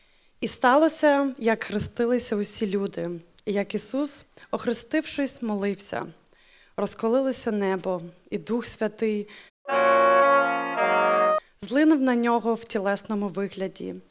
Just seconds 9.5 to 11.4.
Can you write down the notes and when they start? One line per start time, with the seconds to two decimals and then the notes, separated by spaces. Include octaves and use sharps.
9.68 A#2 F3 A#3 C#4 F#4 C#5
10.22 F3 A#3 C#4
10.76 G#2 F#3 A#3 D#5